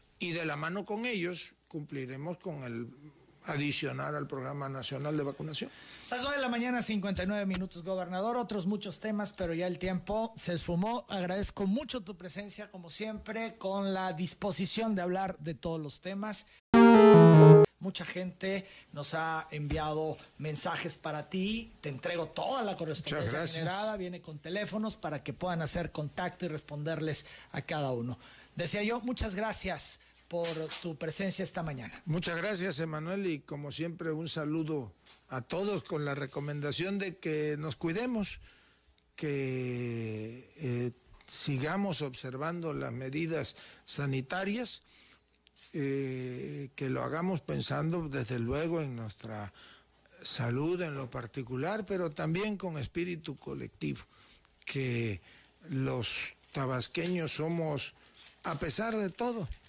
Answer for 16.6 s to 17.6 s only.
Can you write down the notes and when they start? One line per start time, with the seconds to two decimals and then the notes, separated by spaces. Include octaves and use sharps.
16.74 A#3 G4
16.94 A3 G#4
17.14 E3
17.34 D#3 G#4
17.41 A4
17.49 G#4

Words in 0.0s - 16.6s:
y de la mano con ellos cumpliremos con el adicional al Programa Nacional de Vacunación. Las 9 de la mañana, 59 minutos, gobernador. Otros muchos temas, pero ya el tiempo se esfumó. Agradezco mucho tu presencia, como siempre, con la disposición de hablar de todos los temas.